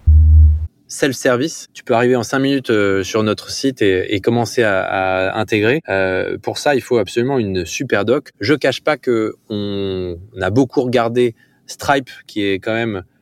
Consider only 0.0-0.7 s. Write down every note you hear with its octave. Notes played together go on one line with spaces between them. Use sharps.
D#2